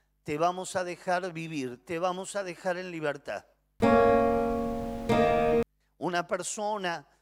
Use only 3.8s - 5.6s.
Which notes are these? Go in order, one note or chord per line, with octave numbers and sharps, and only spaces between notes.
A#3 C#4
D#3 A#3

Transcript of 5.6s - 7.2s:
Una persona